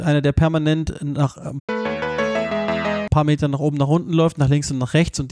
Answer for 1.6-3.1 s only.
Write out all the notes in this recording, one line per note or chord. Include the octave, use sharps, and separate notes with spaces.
A3 B4
D#2 C#5
D#2 B4
A3 C#5
E2 E5
G#3 E5
E2 E5
G#3 D#5